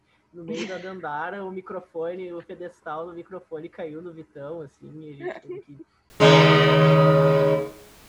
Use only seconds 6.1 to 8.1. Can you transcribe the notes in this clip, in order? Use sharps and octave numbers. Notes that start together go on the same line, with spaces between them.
D#2 C#3 G#3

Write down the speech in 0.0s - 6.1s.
no meio da Dandara, o microfone, o pedestal do microfone caiu no Vitão, assim, e a gente teve que.